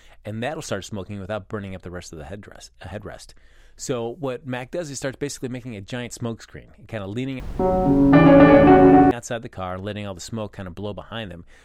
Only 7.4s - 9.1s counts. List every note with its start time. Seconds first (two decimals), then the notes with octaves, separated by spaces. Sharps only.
7.59 F#3
7.86 C#3
8.12 E3 D4
8.26 C#4
8.40 A3 D4
8.48 C#4
8.54 D4
8.66 C#3 F#4
8.92 F#4